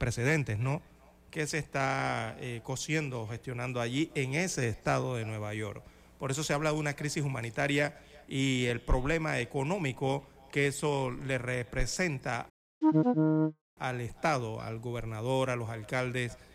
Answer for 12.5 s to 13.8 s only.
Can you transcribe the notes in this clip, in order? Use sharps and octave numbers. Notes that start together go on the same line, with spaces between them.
D#4
D#3
B3
D#3